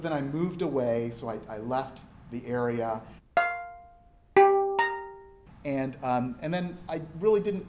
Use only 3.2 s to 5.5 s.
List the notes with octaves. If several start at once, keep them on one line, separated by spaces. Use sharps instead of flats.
F5
G4
A#5